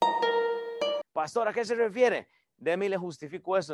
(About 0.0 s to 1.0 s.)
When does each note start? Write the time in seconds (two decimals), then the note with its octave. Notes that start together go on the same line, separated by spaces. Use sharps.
0.02 A#5
0.22 A#4
0.81 D5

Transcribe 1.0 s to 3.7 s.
Pastor, ¿a qué se refiere? Déme y le justifico eso.